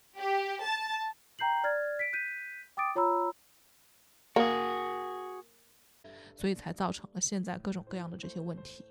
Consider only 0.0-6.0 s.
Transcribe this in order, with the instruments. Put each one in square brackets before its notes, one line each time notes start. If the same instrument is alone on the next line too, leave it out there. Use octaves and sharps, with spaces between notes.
[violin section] G4
A5
[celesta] G5 A#5 G6 C7 F#7
D5 F6 G#6 A6
B6 D7
F#6 G6 B6 D#7
G5 D6 D#6 A6 D7
F4 C#5 A#5 B5 E6
[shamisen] A#3 [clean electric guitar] F#4 G#4